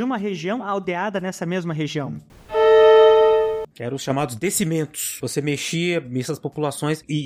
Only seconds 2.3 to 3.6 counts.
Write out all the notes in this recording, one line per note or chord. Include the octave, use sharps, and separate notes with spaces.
A4 D#5